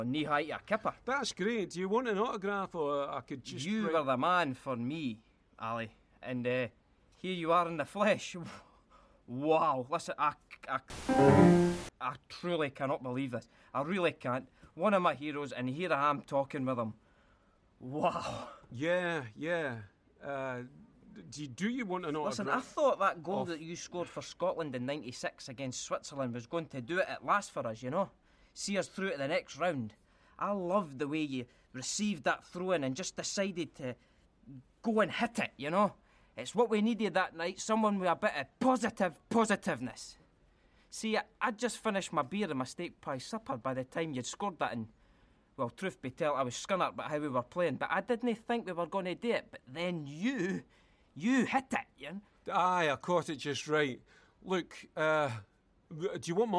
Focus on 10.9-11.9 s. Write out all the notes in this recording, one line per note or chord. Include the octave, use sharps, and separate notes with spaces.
C4
C#3
G2
F3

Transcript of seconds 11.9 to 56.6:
I truly cannot believe this. I really can't. One of my heroes, and here I am talking with him. Wow. Yeah, yeah. Uh, do, do you want an autograph? Listen, I thought that goal of- that you scored for Scotland in 96 against Switzerland was going to do it at last for us, you know? See us through to the next round. I loved the way you received that throw in and just decided to go and hit it, you know? It's what we needed that night, someone with a bit of positive positiveness. See, I'd just finished my beer and my steak pie supper by the time you'd scored that and well, truth be told, I was scunnered about how we were playing, but I didn't think we were going to do it. But then you, you hit it, you know? Aye, I caught it just right. Look, uh, do you want my